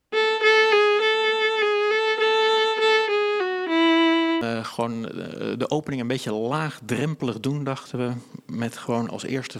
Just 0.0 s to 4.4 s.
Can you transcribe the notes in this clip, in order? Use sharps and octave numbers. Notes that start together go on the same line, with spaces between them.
A4
A4
G#4
A4
G#4
A4
A4
A4
G#4
F#4
E4